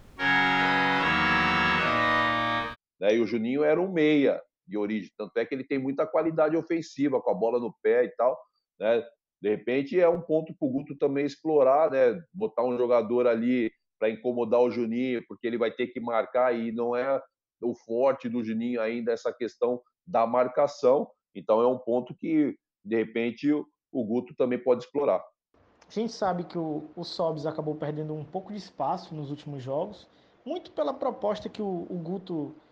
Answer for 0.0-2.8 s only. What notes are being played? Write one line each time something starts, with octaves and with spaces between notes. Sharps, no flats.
C#3 F#3 C#4 A#4 C#5
B4 D#5
E2 D#3 F#3 A#3 C#5 E5
A#2 A#3 D#4 B4 D#5